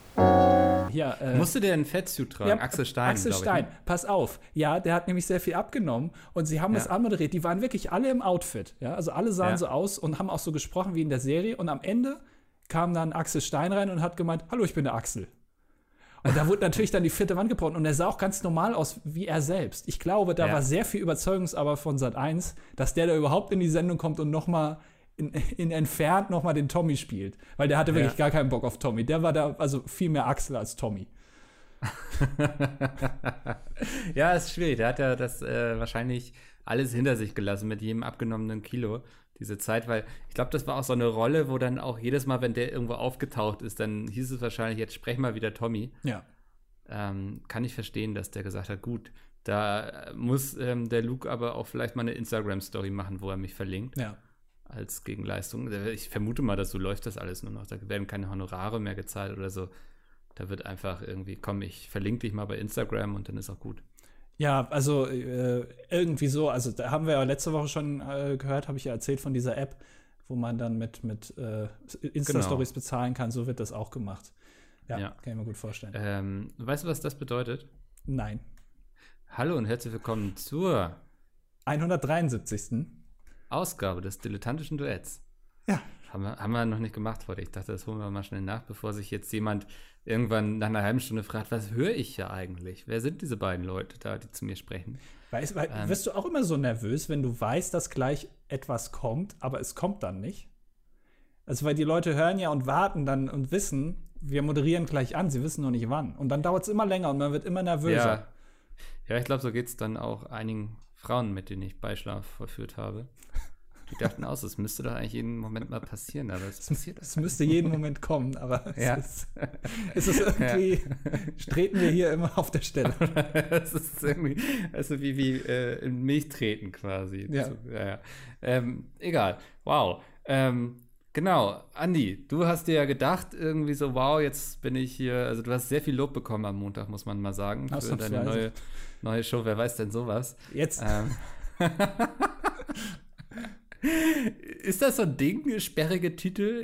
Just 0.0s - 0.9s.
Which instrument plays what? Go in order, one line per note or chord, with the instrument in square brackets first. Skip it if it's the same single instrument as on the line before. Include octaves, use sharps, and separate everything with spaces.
[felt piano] F#2 [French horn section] C4 D#4 [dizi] C#5 [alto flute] F#5